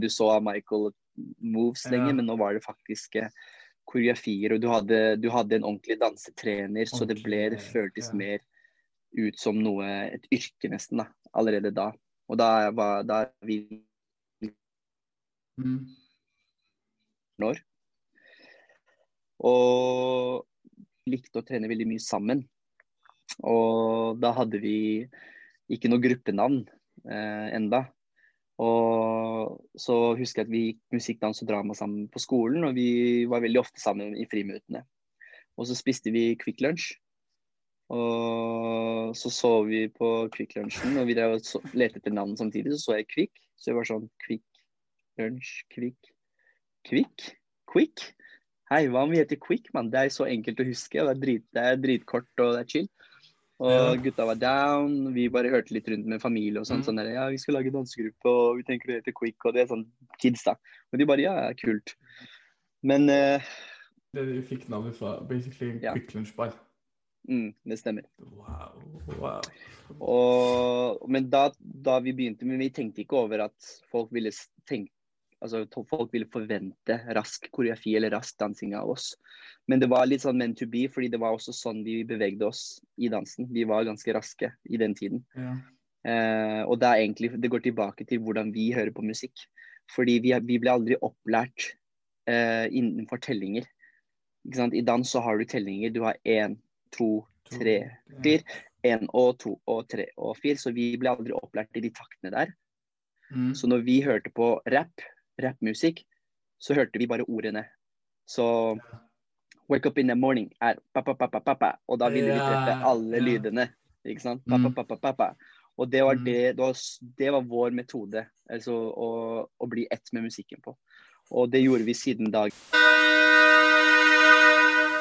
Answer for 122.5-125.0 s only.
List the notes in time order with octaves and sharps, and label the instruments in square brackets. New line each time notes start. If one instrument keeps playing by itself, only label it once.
[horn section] D#4 B4 D#5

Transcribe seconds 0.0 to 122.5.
du så av Michael moves Ja. lenger, men nå var det faktisk eh, koreografier. Og du hadde, du hadde en ordentlig dansetrener, så det ble, det føltes ja. mer ut som noe, et yrke nesten, da. Allerede da. Og da var da vi Mm. år. Og likte å trene veldig mye sammen. Og da hadde vi ikke noe gruppenavn eh, enda. Og så husker jeg at vi gikk musikk, dans og drama sammen på skolen, og vi var veldig ofte sammen i friminuttene. Og så spiste vi Quick Lunch. Og så så vi på Quick Lunsjen, og vi lette etter navn samtidig. Så så jeg Quick, så jeg var sånn Quick Lunch, Quick Quick? Quick? Hei, hva om vi heter Quick, mann? Det er så enkelt å huske. Det er, drit, det er dritkort og det er chill. Og Ja. gutta var down. Vi bare hørte litt rundt med familie og sånn. Mm. sånn der, ja, vi skal lage dansegruppe, og vi tenker det heter Quick, og det er sånn kids, da. Og de bare ja, kult. Men uh, Det du fikk navnet fra basically Ja. Quick Lunch Bar. mm, det stemmer. Wow. wow. Og, men da, da vi begynte, men vi tenkte ikke over at folk ville tenke Altså folk ville forvente rask koreografi eller rask dansing av oss. Men det var litt sånn meant to be, fordi det var også sånn vi bevegde oss i dansen. Vi var ganske raske i den tiden. Ja. Eh, og det er egentlig, det går tilbake til hvordan vi hører på musikk. Fordi vi, vi ble aldri opplært eh, innenfor tellinger. Ikke sant? I dans så har du tellinger. Du har én, to, tre, fire. Én og to og tre og fire. Så vi ble aldri opplært i de taktene der. Mm. Så når vi hørte på rap, rappmusikk, så hørte vi bare ordene. Så Wake up in the morning er pappa, pappa, pappa. Og da ville vi treffe alle lydene. Ikke sant? Pappa, Mm. pappa, pappa. Og det var, Mm. det, det, var, det var vår metode. Altså å, å bli ett med musikken på. Og det gjorde vi siden dag